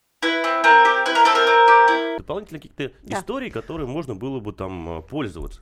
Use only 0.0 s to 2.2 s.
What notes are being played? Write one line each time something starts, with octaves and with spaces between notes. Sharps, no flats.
E4 B4
C4
C4 A#4
G4
E4 B4
A#4
C4 A4
A#4
C4
G4
E4